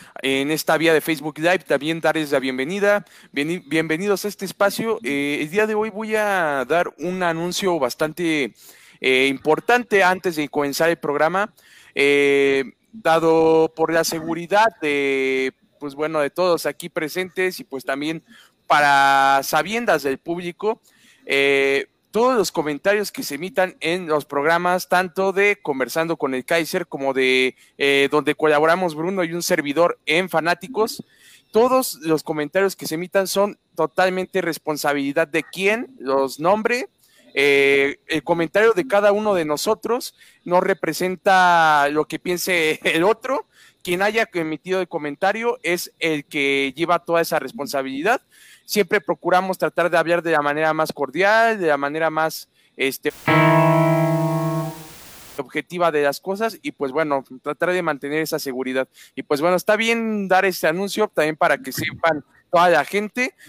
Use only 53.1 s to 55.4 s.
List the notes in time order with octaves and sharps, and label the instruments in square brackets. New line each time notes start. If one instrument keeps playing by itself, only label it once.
[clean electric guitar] D#3 E3 E4